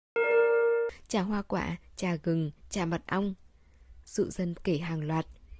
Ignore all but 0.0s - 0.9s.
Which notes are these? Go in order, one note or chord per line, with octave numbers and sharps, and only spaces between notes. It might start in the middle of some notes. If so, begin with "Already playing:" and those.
A#4
D5
A#4